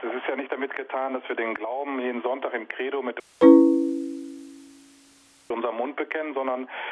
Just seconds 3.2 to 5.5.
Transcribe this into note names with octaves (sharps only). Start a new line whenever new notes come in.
C#4 E4 B4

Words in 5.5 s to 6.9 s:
unserem Mund bekennen, sondern